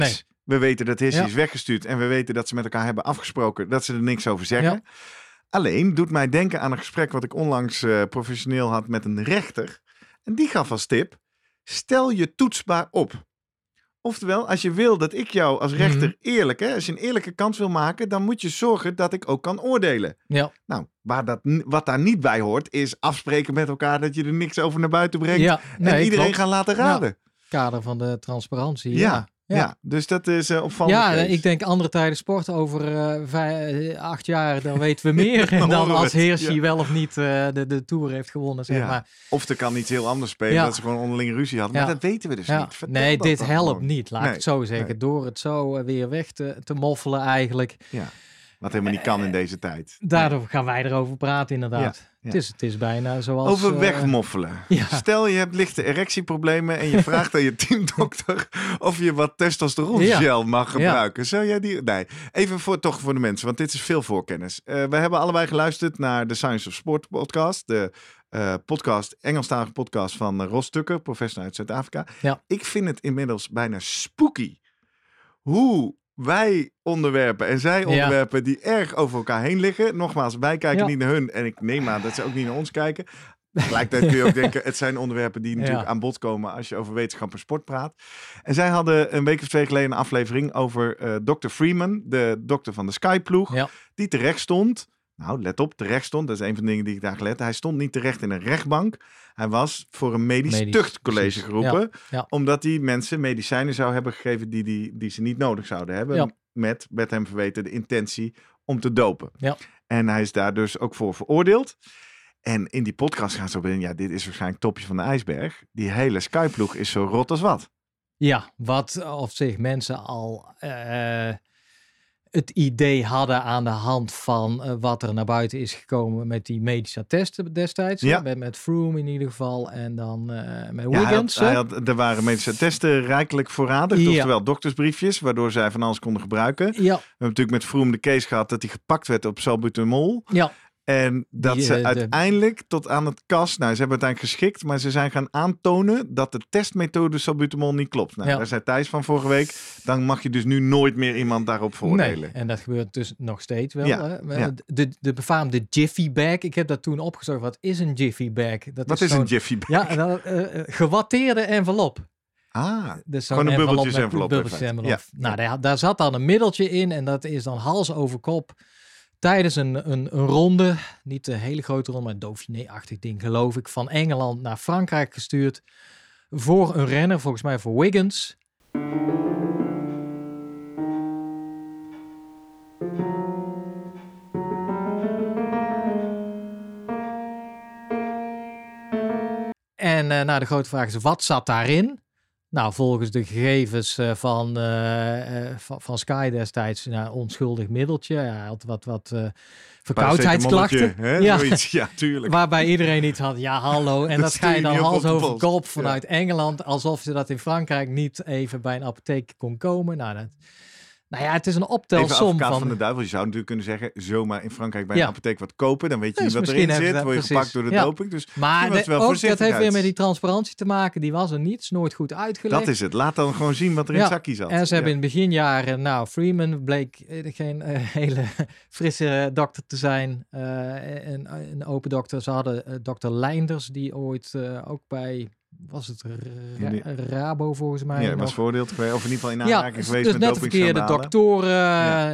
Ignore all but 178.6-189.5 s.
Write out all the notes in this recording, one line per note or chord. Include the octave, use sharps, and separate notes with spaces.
D3
D#3
E3
F3
E3
D3
D#3
F3
F#3
F#3
F#3
G3
G#3
A3
A3
A#3
A#3
A3
G#3
A#3
A#3
A3
A#3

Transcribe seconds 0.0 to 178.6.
Nee. We weten dat Ja. is weggestuurd. En we weten dat ze met elkaar hebben afgesproken dat ze er niks over zeggen. Ja. Alleen doet mij denken aan een gesprek wat ik onlangs eh, professioneel had met een rechter. En die gaf als tip, stel je toetsbaar op. Oftewel, als je wil dat ik jou als rechter Mhm. eerlijk, hè, als je een eerlijke kans wil maken, dan moet je zorgen dat ik ook kan oordelen. ja, Nou, waar dat, wat daar niet bij hoort, is afspreken met elkaar dat je er niks over naar buiten brengt. ja. en iedereen klopt. gaan laten raden. Kader van de transparantie, Ja, ja. Ja. dus dat is eh opvallend. Ja, ik denk andere tijden sport over eh, eh, acht jaar, dan weten we meer. Dan en dan als ja. wel of niet de, de Tour heeft gewonnen, zeg Ja. maar. Of er kan iets heel anders spelen, dat ze gewoon onderling ruzie hadden. Maar dat weten we dus niet. Vertel Nee, dit helpt gewoon. niet, laat Nee, ik het zo zeggen. nee. Door het zo weer weg te, te moffelen eigenlijk. Ja. Wat helemaal niet kan in deze tijd. Daardoor gaan wij erover praten inderdaad. Het, is, het is bijna zoals... Over eh, wegmoffelen. Stel je hebt lichte erectieproblemen en je vraagt aan je teamdokter of je wat testosterongel mag gebruiken. Zou jij die... Nee, even voor, toch voor de mensen, want dit is veel voorkennis. Eh we hebben allebei geluisterd naar de Science of Sport podcast. De eh, podcast, Engelstalige podcast van Ros Tucker, professional uit Zuid-Afrika. Ja. Ik vind het inmiddels bijna spooky hoe wij onderwerpen en zij Ja. onderwerpen die erg over elkaar heen liggen. Nogmaals, wij kijken Ja. niet naar hun en ik neem aan dat ze ook niet naar ons kijken. Tegelijkertijd kun je ook denken, het zijn onderwerpen die natuurlijk Ja. aan bod komen als je over wetenschap en sport praat. En zij hadden een week of twee geleden een aflevering over eh Dr. Freeman, de dokter van de Skyploeg, die terecht stond. Nou, let op, terecht stond. Dat is een van de dingen die ik daar gelet. Hij stond niet terecht in een rechtbank. Hij was voor een medisch, Medisch, tuchtcollege precies. geroepen. Ja, ja. Omdat hij mensen medicijnen zou hebben gegeven die, die, die ze niet nodig zouden hebben. Ja. Met, met hem verweten de intentie om te dopen. Ja. En hij is daar dus ook voor veroordeeld. En in die podcast gaan ze op in, ja, dit is waarschijnlijk topje van de ijsberg. Die hele Skyploeg is zo rot als wat. Ja, wat of zich mensen al eh, het idee hadden aan de hand van eh, wat er naar buiten is gekomen met die medische testen destijds. Ja. Met, met Froome in ieder geval en dan eh, met Ja, hij Wiggins. had, hè? hij had, er waren medische testen rijkelijk voorradig. Ja. Oftewel doktersbriefjes, waardoor zij van alles konden gebruiken. We ja, hebben natuurlijk met Vroom de case gehad dat hij gepakt werd op salbutamol. ja, En dat Die, ze de- uiteindelijk tot aan het kas, nou ze hebben uiteindelijk geschikt, maar ze zijn gaan aantonen dat de testmethode salbutamol niet klopt. Nou, Ja. daar zei Thijs van vorige week, dan mag je dus nu nooit meer iemand daarop voordelen. nee. En dat gebeurt dus nog steeds wel. Ja, Hè? ja. De, de befaamde Jiffy bag. Ik heb dat toen opgezocht. Wat is een Jiffy bag? Dat Wat is zo'n- een Jiffy bag? Ja, en dan, eh, gewatteerde envelop. Ah, Dus Gewoon een bubbeltjes envelop, bubbeltjes in feite. envelop. Ja, Nou, daar, daar zat dan een middeltje in en dat is dan hals over kop tijdens een, een, een ronde, niet een hele grote ronde, maar een Dauphiné-achtig ding geloof ik, van Engeland naar Frankrijk gestuurd voor een renner, volgens mij voor Wiggins.